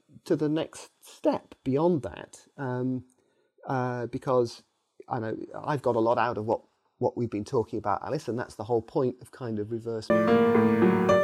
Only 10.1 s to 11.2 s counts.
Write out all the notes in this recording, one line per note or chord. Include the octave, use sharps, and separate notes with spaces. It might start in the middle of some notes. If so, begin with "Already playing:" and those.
Already playing: A2 F3 D5
A#3
A2
F#3
D5